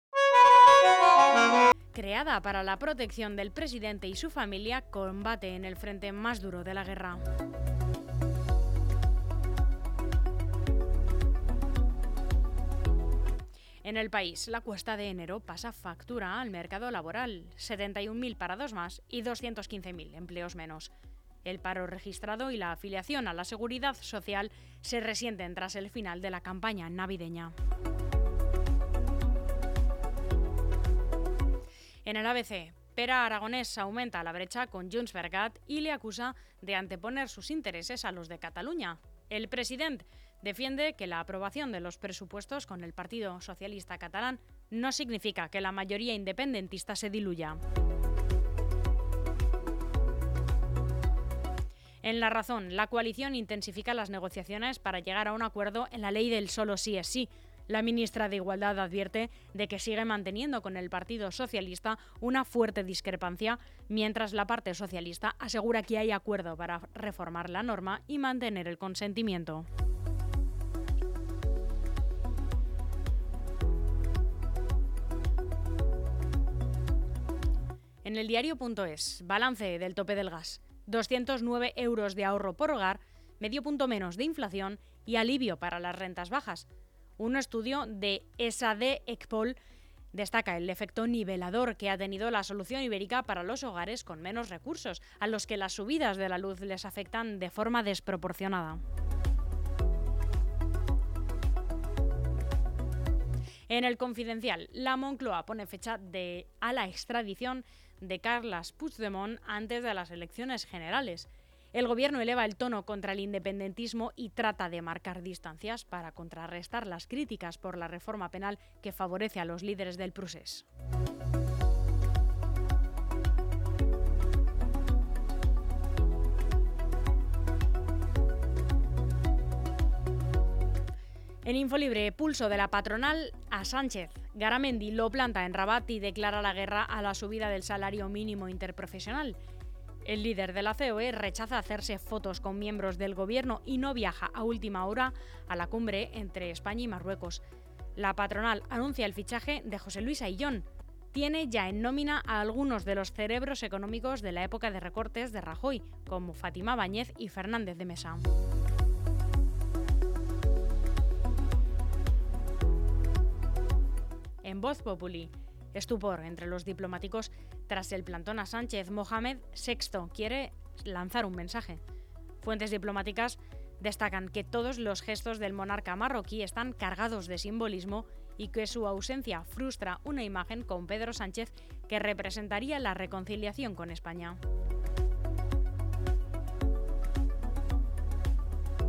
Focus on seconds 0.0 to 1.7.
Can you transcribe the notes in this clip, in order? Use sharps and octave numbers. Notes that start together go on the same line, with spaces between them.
C#5
B4
C#5
B4
C#5
F#4
F4
C#4
A#3
B3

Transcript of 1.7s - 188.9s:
creada para la protección del presidente y su familia, combate en el frente más duro de la guerra. En el país, la cuesta de enero pasa factura al mercado laboral, 71.000 parados más y 215.000 empleos menos. El paro registrado y la afiliación a la seguridad social se resienten tras el final de la campaña navideña. En el ABC, Pera Aragonés aumenta la brecha con Junts per y le acusa de anteponer sus intereses a los de Cataluña. El presidente defiende que la aprobación de los presupuestos con el Partido Socialista Catalán no significa que la mayoría independentista se diluya. En La Razón, la coalición intensifica las negociaciones para llegar a un acuerdo en la ley del solo sí es sí. La ministra de Igualdad advierte de que sigue manteniendo con el Partido Socialista una fuerte discrepancia, mientras la parte socialista asegura que hay acuerdo para reformar la norma y mantener el consentimiento. En el diario.es, balance del tope del gas. 209 euros de ahorro por hogar, medio punto menos de inflación y alivio para las rentas bajas. Un estudio de ESAD ECPOL destaca el efecto nivelador que ha tenido la solución ibérica para los hogares con menos recursos, a los que las subidas de la luz les afectan de forma desproporcionada. En el confidencial, la Moncloa pone fecha de, a la extradición de Carles Puigdemont antes de las elecciones generales. El gobierno eleva el tono contra el independentismo y trata de marcar distancias para contrarrestar las críticas por la reforma penal que favorece a los líderes del procés. En Infolibre, pulso de la patronal a Sánchez. Garamendi lo planta en Rabat y declara la guerra a la subida del salario mínimo interprofesional. El líder de la COE rechaza hacerse fotos con miembros del gobierno y no viaja a última hora a la cumbre entre España y Marruecos. La patronal anuncia el fichaje de José Luis Aillón. Tiene ya en nómina a algunos de los cerebros económicos de la época de recortes de Rajoy, como Fátima Báñez y Fernández de Mesa. Voz Populi. Estupor entre los diplomáticos tras el plantón a Sánchez. Mohamed VI quiere lanzar un mensaje. Fuentes diplomáticas destacan que todos los gestos del monarca marroquí están cargados de simbolismo y que su ausencia frustra una imagen con Pedro Sánchez que representaría la reconciliación con España.